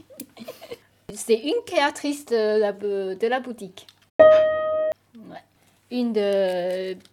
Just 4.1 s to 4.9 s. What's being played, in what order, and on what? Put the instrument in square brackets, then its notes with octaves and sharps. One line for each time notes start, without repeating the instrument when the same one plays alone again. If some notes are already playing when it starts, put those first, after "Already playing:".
[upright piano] D#5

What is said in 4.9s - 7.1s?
Ouais. Une de